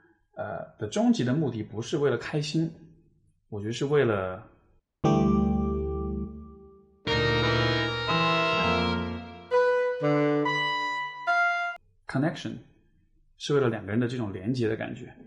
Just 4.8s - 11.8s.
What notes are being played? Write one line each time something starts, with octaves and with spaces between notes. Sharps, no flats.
D2 E3 G3 A3 G4 D6
D2 A#2 A#3 D#4 A#4
E3 D#4 B4
E3 E5 C6
F2 A#3
B4
D3
B5
F5